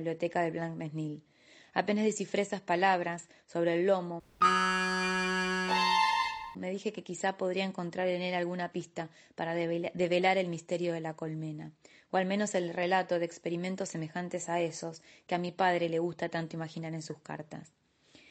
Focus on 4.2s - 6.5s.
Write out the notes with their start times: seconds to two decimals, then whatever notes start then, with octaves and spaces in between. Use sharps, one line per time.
4.42 F#3 D#6 E6
5.69 A5 A#5 C6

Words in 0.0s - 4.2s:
biblioteca de Blanc Mesnil. Apenas descifré esas palabras sobre el lomo,